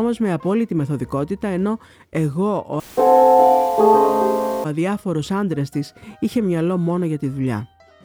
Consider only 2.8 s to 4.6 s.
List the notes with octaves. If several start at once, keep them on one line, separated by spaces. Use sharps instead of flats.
C4 A4 F#5 G#5
F5 B5 D6
A3 G#4 D#5
C#4 C5 D#5
G4